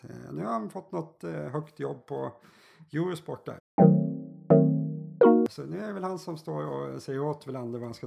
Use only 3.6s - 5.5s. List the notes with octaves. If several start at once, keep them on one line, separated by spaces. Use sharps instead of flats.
D#3 F#3 A3 C4
D#3 F#3 A3 C4
A#3 D#4 F#4 A#4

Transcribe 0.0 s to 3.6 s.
Eh, nu har han fått något eh, högt jobb på Eurosport där.